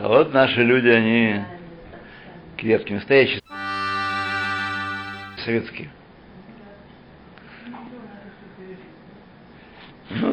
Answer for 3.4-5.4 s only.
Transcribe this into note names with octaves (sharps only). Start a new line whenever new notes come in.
G2 D4 G4 E6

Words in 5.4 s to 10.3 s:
советские. Ну